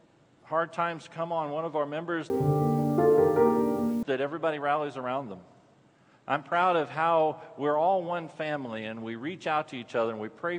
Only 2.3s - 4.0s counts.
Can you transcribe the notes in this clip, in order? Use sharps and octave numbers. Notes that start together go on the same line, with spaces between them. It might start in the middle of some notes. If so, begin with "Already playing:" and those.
Already playing: C4 G4 A#4
D3
A#3
D4
D4 F4 A4
D#3 G4 A#4
A#3 G4 A#4
D4
A#3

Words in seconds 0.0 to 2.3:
hard times come on one of our members,